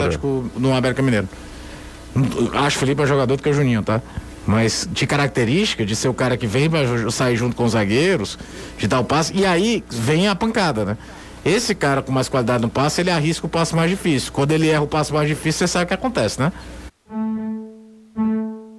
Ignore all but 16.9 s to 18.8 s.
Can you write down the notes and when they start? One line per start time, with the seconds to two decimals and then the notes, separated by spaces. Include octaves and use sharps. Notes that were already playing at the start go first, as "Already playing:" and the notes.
17.09 A3
18.16 A3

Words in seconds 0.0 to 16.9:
Atlético, no América Mineiro. Acho o Felipe é jogador do que o Juninho, tá? Mas de característica, de ser o cara que vem ju- sair junto com os zagueiros, de dar o passe, e aí vem a pancada, né? Esse cara com mais qualidade no passe, ele arrisca o passe mais difícil. Quando ele erra o passe mais difícil, você sabe o que acontece, né?